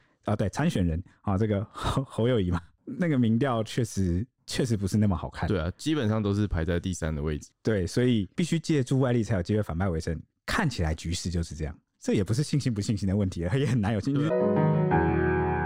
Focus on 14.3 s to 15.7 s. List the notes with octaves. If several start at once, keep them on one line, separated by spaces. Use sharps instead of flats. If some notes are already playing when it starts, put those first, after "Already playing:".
Already playing: F#3 B4 D#5
G#2
D#3
F#3
E2
B2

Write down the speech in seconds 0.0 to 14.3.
啊，对，参选人啊，这个侯侯友宜嘛。那个民调确实确实不是那么好看，对啊，基本上都是排在第三的位置，对，所以必须借助外力才有机会反败为胜。看起来局势就是这样，这也不是信心不信心的问题，也很难有信心。